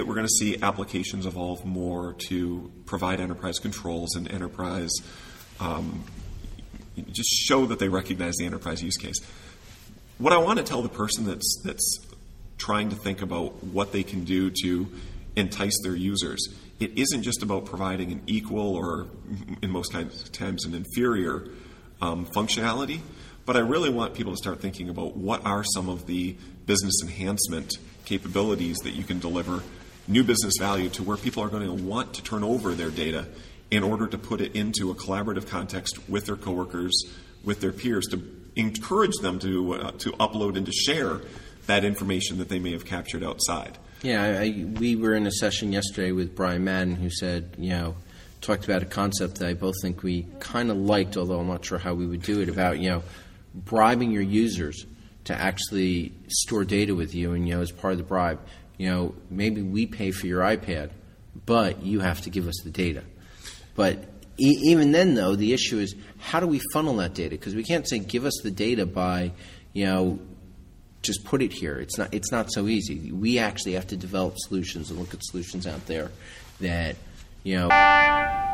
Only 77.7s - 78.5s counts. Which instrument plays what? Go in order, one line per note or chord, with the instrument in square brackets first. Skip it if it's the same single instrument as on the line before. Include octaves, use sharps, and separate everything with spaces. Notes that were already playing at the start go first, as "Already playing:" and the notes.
Already playing: [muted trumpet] D4 [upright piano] G5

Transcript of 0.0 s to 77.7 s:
that we're going to see applications evolve more to provide enterprise controls and enterprise um, just show that they recognize the enterprise use case. What I want to tell the person that's that's trying to think about what they can do to entice their users, it isn't just about providing an equal or, in most kinds of times, an inferior um, functionality. But I really want people to start thinking about what are some of the business enhancement capabilities that you can deliver new business value to where people are going to want to turn over their data in order to put it into a collaborative context with their coworkers, with their peers, to encourage them to uh, to upload and to share that information that they may have captured outside. Yeah, I, we were in a session yesterday with Brian Madden who said, you know, talked about a concept that I both think we kind of liked, although I'm not sure how we would do it, about, you know, bribing your users to actually store data with you and, you know, as part of the bribe, you know, maybe we pay for your iPad, but you have to give us the data. But e- even then, though, the issue is how do we funnel that data? Because we can't say give us the data by, you know, just put it here. It's not. It's not so easy. We actually have to develop solutions and look at solutions out there that, you know,